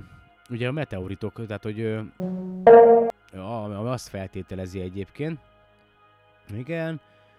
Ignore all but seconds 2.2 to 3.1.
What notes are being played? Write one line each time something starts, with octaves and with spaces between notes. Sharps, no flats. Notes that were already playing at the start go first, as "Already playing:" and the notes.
Already playing: F#3
A#3